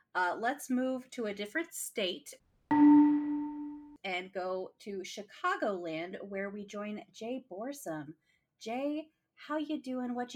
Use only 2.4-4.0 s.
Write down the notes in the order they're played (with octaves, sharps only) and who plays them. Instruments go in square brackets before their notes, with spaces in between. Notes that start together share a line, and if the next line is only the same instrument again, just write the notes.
[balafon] D4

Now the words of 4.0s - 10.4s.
and go to Chicagoland, where we join Jay Borsom. Jay, how you doing? What